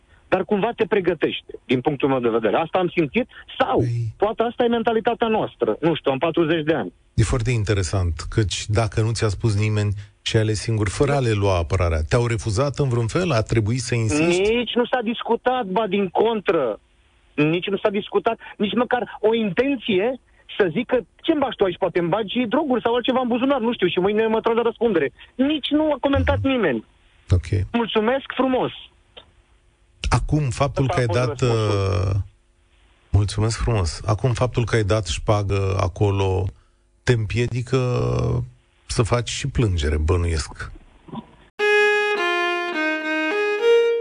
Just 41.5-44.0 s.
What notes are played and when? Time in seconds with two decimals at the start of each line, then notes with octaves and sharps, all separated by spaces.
41.59 G#4
42.17 F4
42.74 D#4
43.03 D#4
43.31 G#4
43.60 A#4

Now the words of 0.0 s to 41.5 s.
Dar cumva te pregătește, din punctul meu de vedere. Asta am simțit sau Păi- poate asta e mentalitatea noastră. Nu știu, am 40 de ani. E foarte interesant, căci dacă nu ți-a spus nimeni și ai ales singur, fără a le lua apărarea, te-au refuzat în vreun fel? A trebuit să insisti? Nici nu s-a discutat, ba din contră. Nici nu s-a discutat, nici măcar o intenție să zică ce îmi bagi tu aici, poate îmi bagi droguri sau altceva în buzunar, nu știu, și mâine mă trag de răspundere. Nici nu a comentat nimeni. Ok. Mulțumesc frumos! Acum, faptul Asta că ai a fost dat... răspunsul. Uh, mulțumesc frumos. Acum, faptul că ai dat șpagă acolo te împiedică să faci și plângere, bănuiesc.